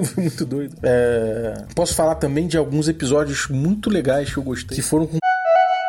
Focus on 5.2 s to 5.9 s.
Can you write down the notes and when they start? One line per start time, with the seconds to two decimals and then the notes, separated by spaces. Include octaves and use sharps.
5.22 F#5
5.45 E5
5.56 F#5
5.67 F#5